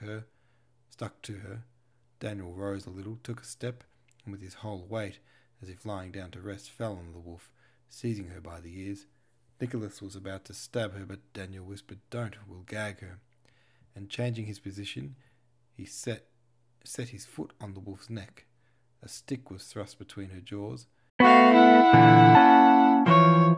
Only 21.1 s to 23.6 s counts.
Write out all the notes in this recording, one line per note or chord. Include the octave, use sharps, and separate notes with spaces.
A3 B3 F#4 F5
E4 F#5
A#2 D3 E3
A#3 C#4 A5
E3 F3 C#5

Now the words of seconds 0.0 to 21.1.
her, stuck to her. Daniel rose a little, took a step, and with his whole weight, as if lying down to rest, fell on the wolf, seizing her by the ears. Nicholas was about to stab her, but Daniel whispered, Don't, we'll gag her. And changing his position, he set, set his foot on the wolf's neck. A stick was thrust between her jaws,